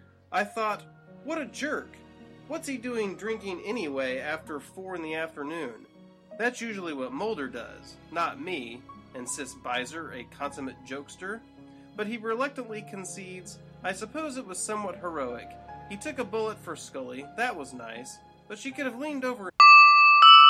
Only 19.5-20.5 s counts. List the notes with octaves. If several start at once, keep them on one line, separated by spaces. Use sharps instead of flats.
D6
E6